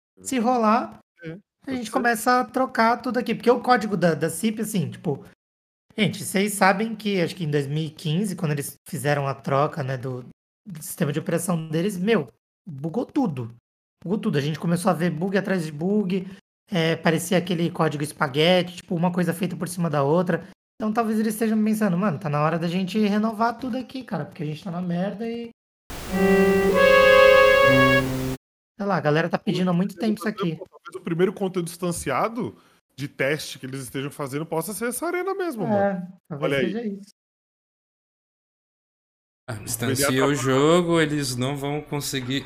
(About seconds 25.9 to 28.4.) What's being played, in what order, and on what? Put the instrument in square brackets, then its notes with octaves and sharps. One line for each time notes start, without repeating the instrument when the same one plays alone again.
[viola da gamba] F#3 G3 G4
[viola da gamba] G#4 C5 [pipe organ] C#5
[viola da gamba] C3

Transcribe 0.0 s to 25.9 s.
Se rolar, É, a gente começa a trocar tudo aqui. Porque o código da, da CIP, assim, tipo. Gente, vocês sabem que acho que em 2015, quando eles fizeram a troca, né, do, do sistema de operação deles, meu, bugou tudo. Bugou tudo. A gente começou a ver bug atrás de bug. é, parecia aquele código espaguete, tipo, uma coisa feita por cima da outra. Então talvez eles estejam pensando, mano, tá na hora da gente renovar tudo aqui, cara, porque a gente tá na merda e.